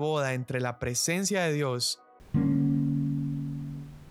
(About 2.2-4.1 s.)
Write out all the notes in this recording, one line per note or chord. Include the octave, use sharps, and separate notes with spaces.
D3 G3 A#3 C#4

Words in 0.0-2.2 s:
boda entre la presencia de Dios